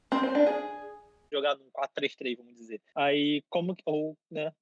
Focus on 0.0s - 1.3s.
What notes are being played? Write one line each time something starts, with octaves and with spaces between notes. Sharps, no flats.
C4
C5
D4
G#4